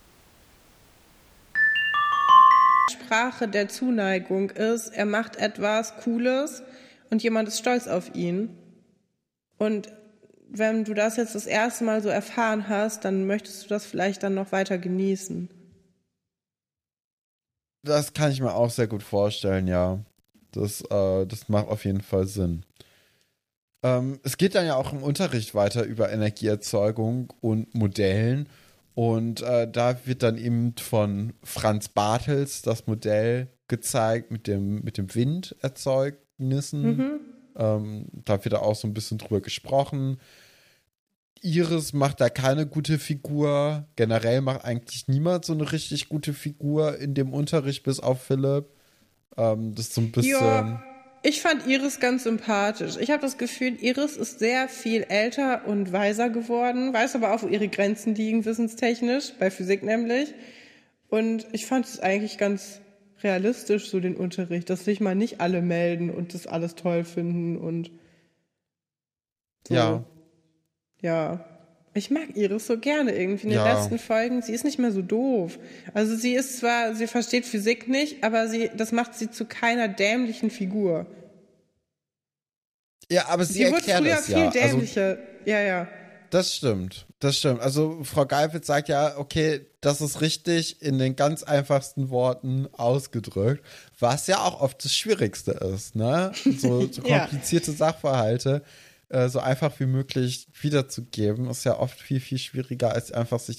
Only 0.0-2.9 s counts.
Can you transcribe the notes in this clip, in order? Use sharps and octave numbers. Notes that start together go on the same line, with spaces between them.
A6
F7
D6
C#6
C6
B6
D6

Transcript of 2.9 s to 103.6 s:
Sprache der Zuneigung ist. Er macht etwas Cooles und jemand ist stolz auf ihn. Und wenn du das jetzt das erste Mal so erfahren hast, dann möchtest du das vielleicht dann noch weiter genießen. Das kann ich mir auch sehr gut vorstellen, ja. Das, äh, das macht auf jeden Fall Sinn. Ähm, es geht dann ja auch im Unterricht weiter über Energieerzeugung und Modellen. Und äh, da wird dann eben von Franz Bartels das Modell gezeigt mit dem, mit dem Winderzeugnissen. Mhm. Ähm, da wird da auch so ein bisschen drüber gesprochen. Iris macht da keine gute Figur. Generell macht eigentlich niemand so eine richtig gute Figur in dem Unterricht, bis auf Philipp. Ähm, das ist so ein bisschen. Ja, ich fand Iris ganz sympathisch. Ich habe das Gefühl, Iris ist sehr viel älter und weiser geworden, weiß aber auch, wo ihre Grenzen liegen, wissenstechnisch, bei Physik nämlich. Und ich fand es eigentlich ganz realistisch, so den Unterricht, dass sich mal nicht alle melden und das alles toll finden und so. Ja. Ja. Ich mag Iris so gerne irgendwie in den ja. letzten Folgen. Sie ist nicht mehr so doof. Also sie ist zwar, sie versteht Physik nicht, aber sie, das macht sie zu keiner dämlichen Figur. Ja, aber sie, sie erklärt wird früher viel ja. Also dämlicher. Also, ja, ja. Das stimmt, das stimmt. Also Frau Geifitz sagt ja, okay, das ist richtig in den ganz einfachsten Worten ausgedrückt, was ja auch oft das Schwierigste ist, ne? So, so komplizierte ja. Sachverhalte äh, so einfach wie möglich wiederzugeben, ist ja oft viel, viel schwieriger, als einfach sich